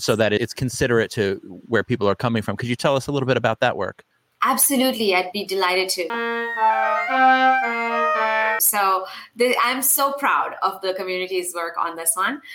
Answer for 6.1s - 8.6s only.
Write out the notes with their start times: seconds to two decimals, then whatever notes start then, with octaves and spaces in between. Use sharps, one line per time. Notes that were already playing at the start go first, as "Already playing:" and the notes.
Already playing: A#3
6.30 A#5
6.56 A3 A5
6.70 G5
6.83 D#5
6.96 F5
7.10 C4 G5
7.62 A#3 F5
7.90 D#5
8.15 A3 D5
8.42 A#4